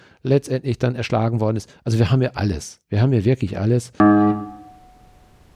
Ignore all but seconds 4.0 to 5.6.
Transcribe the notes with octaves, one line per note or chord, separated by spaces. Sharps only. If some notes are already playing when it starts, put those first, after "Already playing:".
Already playing: G#2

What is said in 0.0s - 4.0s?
letztendlich dann erschlagen worden ist. Also wir haben hier alles. Wir haben hier wirklich alles.